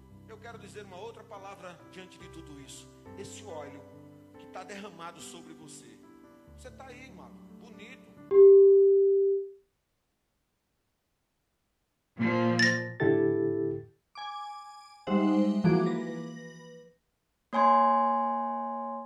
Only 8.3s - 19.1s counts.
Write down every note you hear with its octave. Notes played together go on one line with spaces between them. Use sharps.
G4
A#2 F3
A6 A#6
A2 D3 E4 G4 A4 A6
G#5 D6
G3 G#3 D#4 C5 E5 F#5
E3 F3 A#3 F#4 G#4 D6
B4 A#6
A#3 C#5 G#5 C6 G#6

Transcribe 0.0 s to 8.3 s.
Eu quero dizer uma outra palavra diante de tudo isso. Esse óleo que está derramado sobre você. Você está aí, mano, bonito,